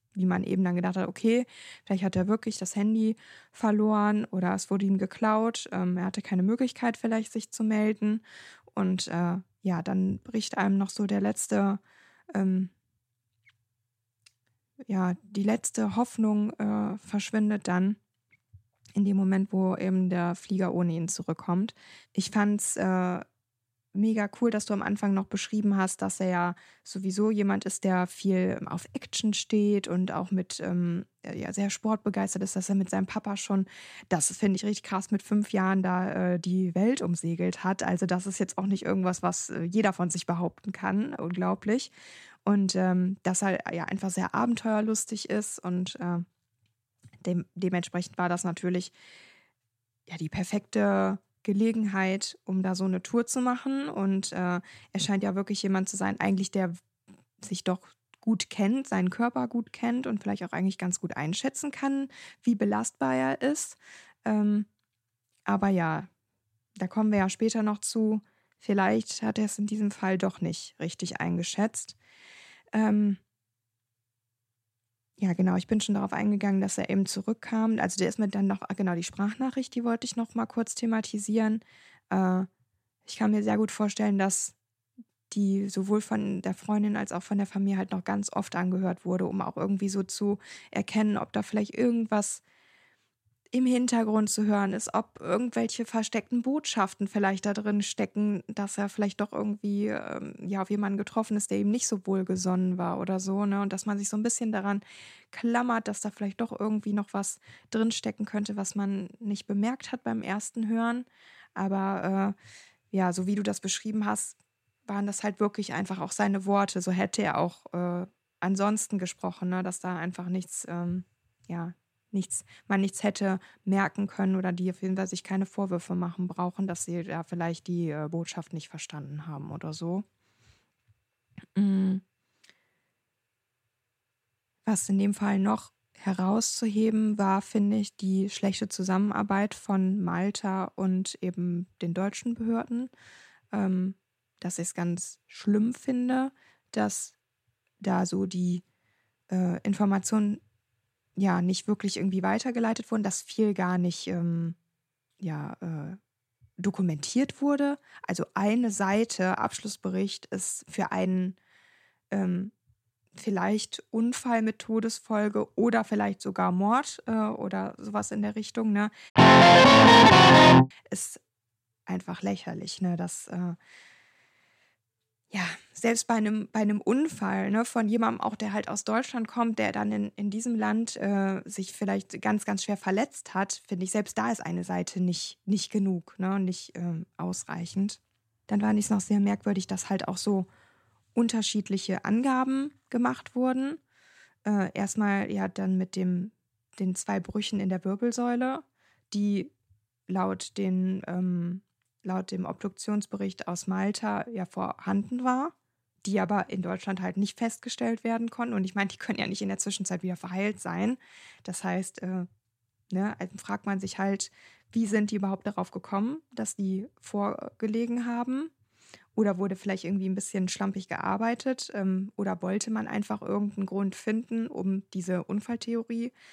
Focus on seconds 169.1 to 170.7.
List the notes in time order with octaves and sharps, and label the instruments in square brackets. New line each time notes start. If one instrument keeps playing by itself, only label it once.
[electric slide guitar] C3 F3 A3 C4
F5
C5
A2 A3 C4 C#5
A#4
A4
C3 F3 C4 F#4
D#4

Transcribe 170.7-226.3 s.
ist einfach lächerlich, ne, dass äh, ja, selbst bei einem, bei einem Unfall ne, von jemandem auch, der halt aus Deutschland kommt, der dann in, in diesem Land äh, sich vielleicht ganz, ganz schwer verletzt hat, finde ich, selbst da ist eine Seite nicht, nicht genug, ne, nicht äh, ausreichend. Dann ich es noch sehr merkwürdig, dass halt auch so unterschiedliche Angaben gemacht wurden. Äh, erstmal ja dann mit dem, den zwei Brüchen in der Wirbelsäule, die laut den ähm, laut dem Obduktionsbericht aus Malta ja vorhanden war, die aber in Deutschland halt nicht festgestellt werden konnten. Und ich meine, die können ja nicht in der Zwischenzeit wieder verheilt sein. Das heißt, äh, ne, also fragt man sich halt, wie sind die überhaupt darauf gekommen, dass die vorgelegen haben? Oder wurde vielleicht irgendwie ein bisschen schlampig gearbeitet? Ähm, oder wollte man einfach irgendeinen Grund finden, um diese Unfalltheorie